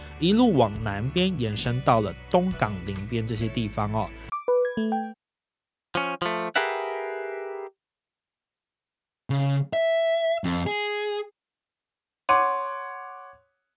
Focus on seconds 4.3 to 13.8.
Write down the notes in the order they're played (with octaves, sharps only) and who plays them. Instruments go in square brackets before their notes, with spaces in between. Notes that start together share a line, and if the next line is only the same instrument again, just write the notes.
[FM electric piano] D6
B4
G#6
A3
G5
[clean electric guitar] F3 C#4
F3 A3
G4 G#4 A#4 B4 E5 F#5
[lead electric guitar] C#3
E5
F2
G#4
[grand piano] C#5 F#5 D6 [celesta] C6 D#7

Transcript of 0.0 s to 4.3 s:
一路往南边延伸到了东港林边这些地方哦。